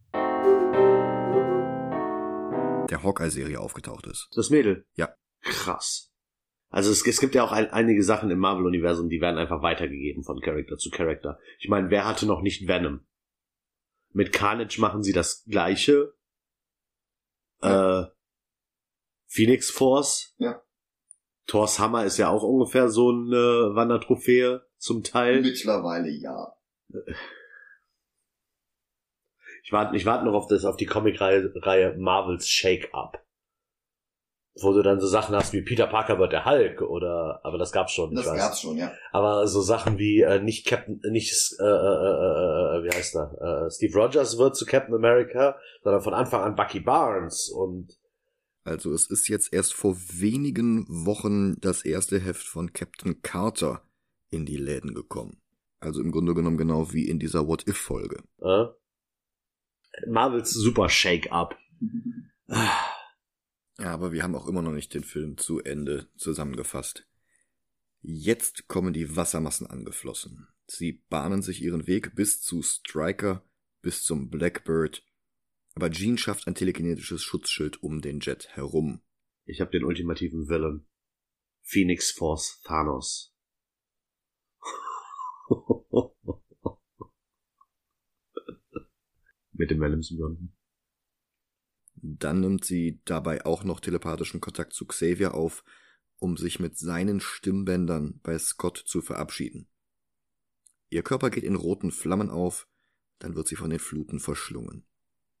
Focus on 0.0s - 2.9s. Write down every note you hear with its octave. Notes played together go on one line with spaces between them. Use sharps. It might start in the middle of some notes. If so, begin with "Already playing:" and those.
A3 C4 D#4 F#4
G4
F#4
B2 G3 C4 D#4 G4 A4
F#4
C3 E3 A3 C4 G4
F#4
A3 D#4 F#4
C3 E3 B3 D#4